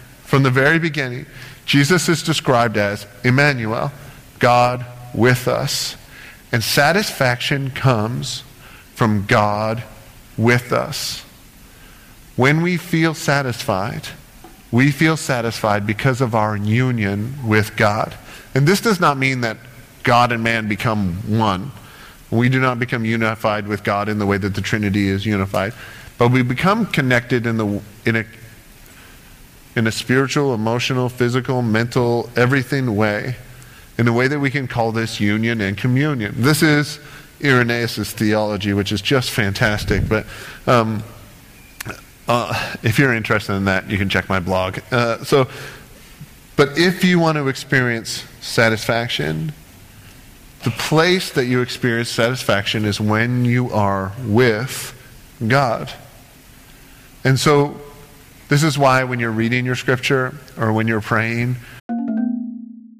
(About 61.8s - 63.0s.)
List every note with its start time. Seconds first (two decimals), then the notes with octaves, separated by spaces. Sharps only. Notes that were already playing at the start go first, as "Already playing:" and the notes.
61.89 A#3
61.99 C#4
62.08 A3
62.17 B3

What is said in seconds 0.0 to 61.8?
from the very beginning, Jesus is described as Emmanuel, God with us. And satisfaction comes from God with us. When we feel satisfied, we feel satisfied because of our union with God. And this does not mean that God and man become one. We do not become unified with God in the way that the Trinity is unified, but we become connected in, the, in, a, in a spiritual, emotional, physical, mental, everything way, in a way that we can call this union and communion. This is Irenaeus' theology, which is just fantastic. But um, uh, if you're interested in that, you can check my blog. Uh, so, but if you want to experience satisfaction, the place that you experience satisfaction is when you are with God. And so, this is why when you're reading your scripture, or when you're praying,